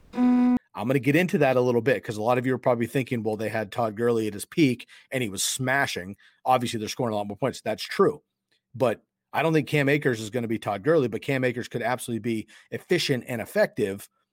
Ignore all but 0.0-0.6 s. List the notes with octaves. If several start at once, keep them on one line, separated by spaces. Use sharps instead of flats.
B3